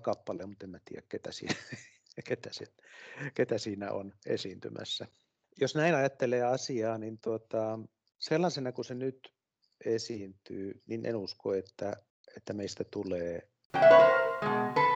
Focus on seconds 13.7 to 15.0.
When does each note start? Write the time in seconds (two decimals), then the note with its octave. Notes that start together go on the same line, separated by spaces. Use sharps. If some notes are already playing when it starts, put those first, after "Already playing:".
13.74 B2 F#3 G5
13.82 E5 F#5
13.90 B4 C#5
13.99 A#4 C5
14.42 B2 G#3
14.76 A4 B4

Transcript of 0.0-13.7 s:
kappale, mutta en mä tiedä, ketä siinä, ketä, se, ketä siinä on esiintymässä. Jos näin ajattelee asiaa, niin tuota, sellaisena kuin se nyt esiintyy, niin en usko, että, että meistä tulee